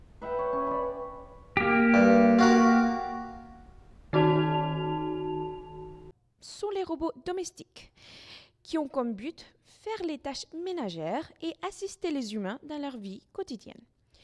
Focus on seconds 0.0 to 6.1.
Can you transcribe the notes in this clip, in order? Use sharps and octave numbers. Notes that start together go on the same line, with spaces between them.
B4 E5 F#5 G5
C#5
C#4
D5 B5
A#3 G4
G2
F4 F#4 A#4
D#3 D#4 F#4 A5 F7